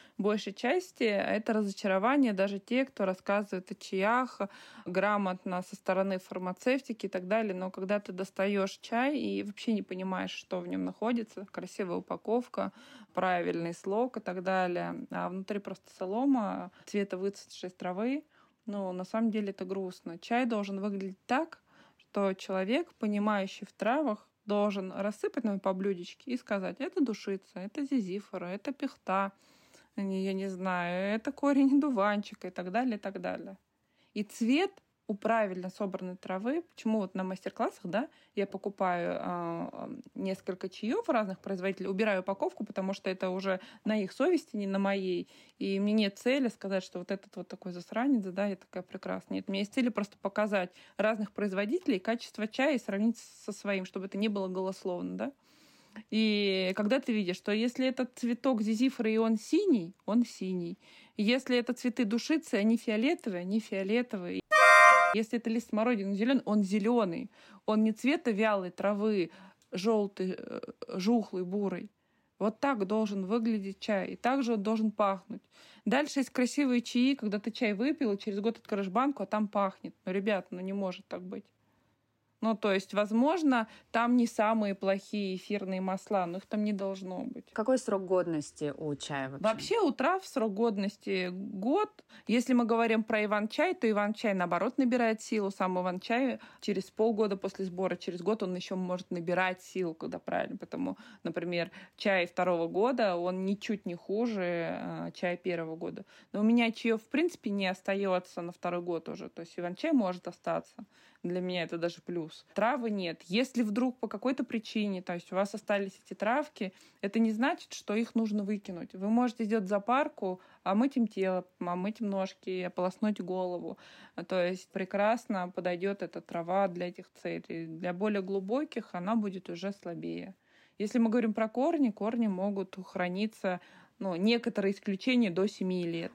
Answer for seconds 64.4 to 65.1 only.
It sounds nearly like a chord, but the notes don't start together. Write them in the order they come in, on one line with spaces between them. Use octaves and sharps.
D#5 D6 C5 F5